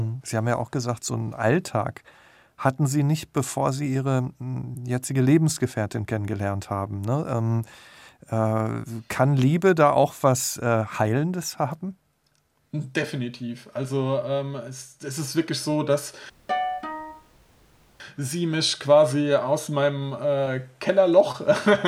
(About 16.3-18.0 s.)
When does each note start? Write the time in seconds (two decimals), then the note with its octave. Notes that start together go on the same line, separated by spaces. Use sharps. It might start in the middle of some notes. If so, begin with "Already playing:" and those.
16.49 D5 F#5
16.83 D#4